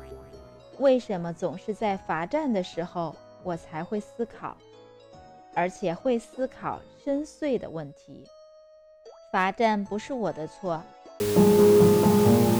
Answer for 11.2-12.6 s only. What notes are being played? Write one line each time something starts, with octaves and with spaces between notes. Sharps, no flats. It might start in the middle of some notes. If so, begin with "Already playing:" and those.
Already playing: G#2
F3 G#3
G#2
F3
F3 G#3
A#2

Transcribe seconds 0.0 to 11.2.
为什么总是在罚站的时候，我才会思考，而且会思考深邃的问题？罚站不是我的错。